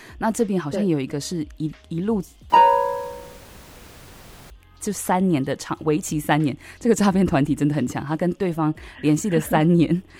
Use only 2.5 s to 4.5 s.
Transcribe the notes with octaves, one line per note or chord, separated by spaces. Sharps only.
B4 C#5 A#5 B5